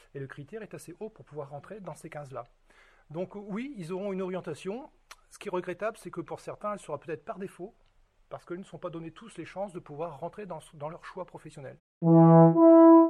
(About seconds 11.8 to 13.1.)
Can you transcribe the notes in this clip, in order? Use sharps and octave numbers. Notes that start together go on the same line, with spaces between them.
E3
E4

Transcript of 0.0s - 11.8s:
Et le critère est assez haut pour pouvoir rentrer dans ces 15-là. Donc oui, ils auront une orientation. Ce qui est regrettable, c'est que pour certains, elle sera peut-être par défaut, parce qu'ils ne sont pas donnés tous les chances de pouvoir rentrer dans, leur choix professionnel.